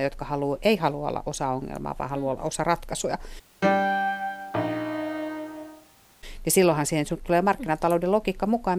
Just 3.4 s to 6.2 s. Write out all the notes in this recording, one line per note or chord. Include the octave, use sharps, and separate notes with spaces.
G3 D4 G5
A#1 D#4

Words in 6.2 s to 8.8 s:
niin silloinhan siihen tulee markkinatalouden logiikka mukaan.